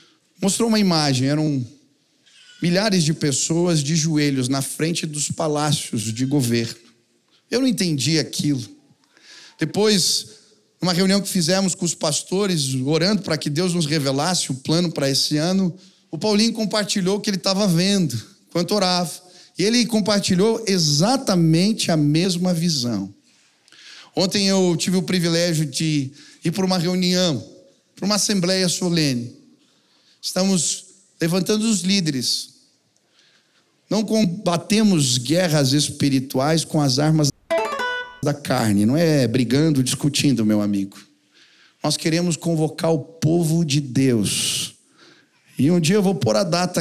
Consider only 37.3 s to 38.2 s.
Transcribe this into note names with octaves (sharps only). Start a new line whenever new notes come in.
E4
A4
D5
C#5
B4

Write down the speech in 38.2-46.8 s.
da carne, não é brigando, discutindo, meu amigo. Nós queremos convocar o povo de Deus e um dia eu vou pôr a data